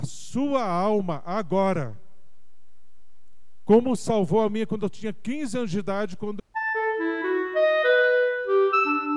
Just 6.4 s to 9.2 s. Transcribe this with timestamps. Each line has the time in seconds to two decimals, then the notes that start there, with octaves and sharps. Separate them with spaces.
6.56 A5
6.75 A4
6.99 E4
7.23 F#4
7.55 D#5
7.84 B4
8.47 G4
8.73 E6
8.86 D4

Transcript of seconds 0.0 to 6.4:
sua alma agora. Como salvou a minha quando eu tinha 15 anos de idade, quando